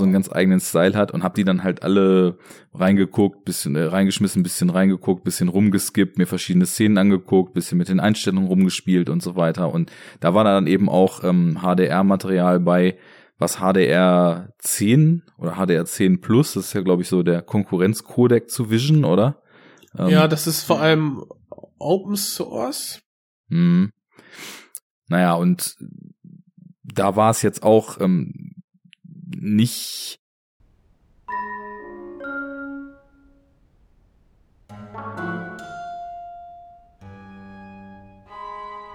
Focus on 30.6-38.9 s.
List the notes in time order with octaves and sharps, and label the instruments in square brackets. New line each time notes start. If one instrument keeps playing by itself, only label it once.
[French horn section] G#3 [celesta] B5 A6 A#6
[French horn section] C#4 D4 F4
[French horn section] C#4 [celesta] C#5 F6
[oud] G#2
[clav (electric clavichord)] A3 C#4
[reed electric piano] F3 [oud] A3 E4 F5 [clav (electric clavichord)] F#4 E5 [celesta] F#6
[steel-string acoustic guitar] F5
[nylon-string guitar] G2 [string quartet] G#5
[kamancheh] G#3 B5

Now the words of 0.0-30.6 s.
einen ganz eigenen Style hat und hab die dann halt alle reingeguckt, bisschen äh, reingeschmissen, bisschen reingeguckt, bisschen rumgeskippt, mir verschiedene Szenen angeguckt, bisschen mit den Einstellungen rumgespielt und so weiter. Und da war dann eben auch ähm, HDR-Material bei, was HDR 10 oder HDR 10 Plus, das ist ja, glaube ich, so der Konkurrenzcodec zu Vision, oder? Ähm, ja, das ist vor allem Open Source. Mh. Naja, und da war es jetzt auch ähm, nicht